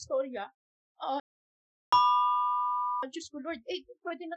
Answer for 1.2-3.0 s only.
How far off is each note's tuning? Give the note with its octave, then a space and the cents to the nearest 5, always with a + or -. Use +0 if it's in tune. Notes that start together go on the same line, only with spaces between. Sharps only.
B5 +0 D6 +40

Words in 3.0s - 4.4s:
uh, Diyos ko Lord, eh, pwede na